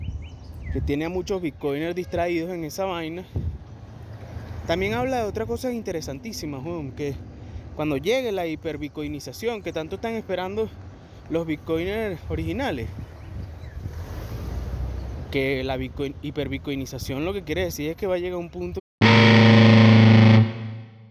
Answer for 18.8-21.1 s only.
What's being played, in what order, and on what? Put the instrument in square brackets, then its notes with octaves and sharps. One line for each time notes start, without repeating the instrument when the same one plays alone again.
[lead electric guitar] A2 A#4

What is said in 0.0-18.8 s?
que tiene a muchos bitcoiners distraídos en esa vaina, también habla de otra cosa interesantísima, que cuando llegue la hiperbitcoinización que tanto están esperando los bitcoiners originales, que la hiperbitcoinización lo que quiere decir es que va a llegar a un punto